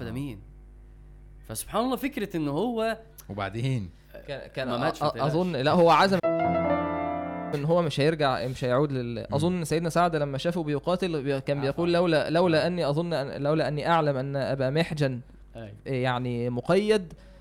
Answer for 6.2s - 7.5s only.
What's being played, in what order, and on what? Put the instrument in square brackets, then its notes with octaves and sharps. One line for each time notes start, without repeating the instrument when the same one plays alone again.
[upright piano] E3 E5
F2 F5
E5
D4
D5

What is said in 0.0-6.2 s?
ده آه. مين فسبحان الله فكرة إن هو وبعدين كان كان ما ماتش، ما أ- تقلقش. اظن لا هو عزم